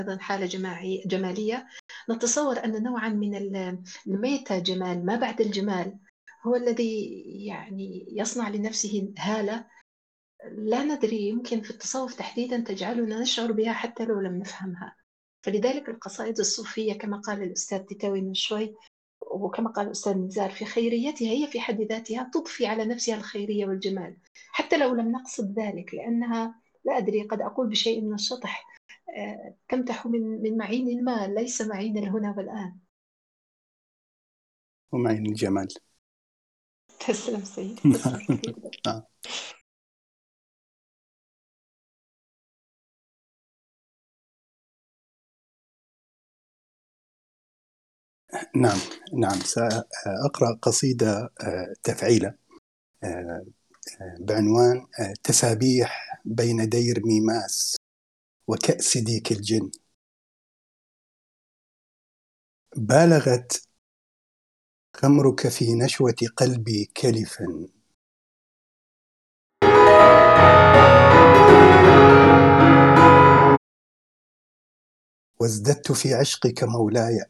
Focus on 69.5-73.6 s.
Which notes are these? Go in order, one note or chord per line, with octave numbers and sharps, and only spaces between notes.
B1 A#2 G#4
B4
D#5
B1 A#2 E5
F#1 E2 B2 D#5
F#1 E2 B2 C#5
G#1 F#2 E3 B4
G#4
G#1 F#2 E3 F#4
F#4
F#4
G#1 F#2 C#3 E3 G#4
G#4
A#4
G#1 F#2 C#3 E3
F#1 F#2 C#3 E3
F#1 F#2 C#3 E3 B4
E1 C#3